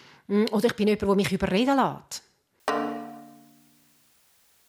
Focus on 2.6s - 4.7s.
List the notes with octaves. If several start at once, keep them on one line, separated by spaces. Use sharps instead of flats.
D3 A#3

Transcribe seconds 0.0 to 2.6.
Hm, oder ich bin jemand, der mich überreden lässt.